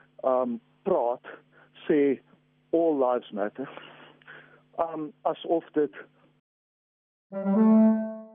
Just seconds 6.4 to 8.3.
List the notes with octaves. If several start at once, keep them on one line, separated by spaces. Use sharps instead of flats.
G3
G3
A3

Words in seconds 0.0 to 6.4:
um praat sê all lives matter. Um asof dit